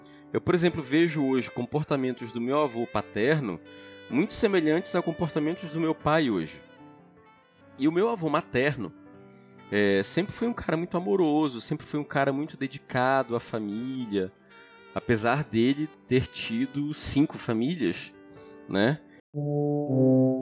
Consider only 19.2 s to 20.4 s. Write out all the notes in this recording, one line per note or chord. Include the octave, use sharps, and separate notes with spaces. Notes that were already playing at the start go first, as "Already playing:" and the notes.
D3
C3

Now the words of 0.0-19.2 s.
Eu, por exemplo, vejo hoje comportamentos do meu avô paterno muito semelhantes a comportamentos do meu pai hoje. E o meu avô materno é, sempre foi um cara muito amoroso, sempre foi um cara muito dedicado à família, apesar dele ter tido cinco famílias, né?